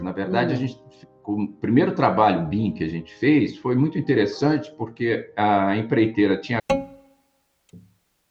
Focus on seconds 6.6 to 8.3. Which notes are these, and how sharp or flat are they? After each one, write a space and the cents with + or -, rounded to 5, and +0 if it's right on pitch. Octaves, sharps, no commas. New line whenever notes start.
C#4 -20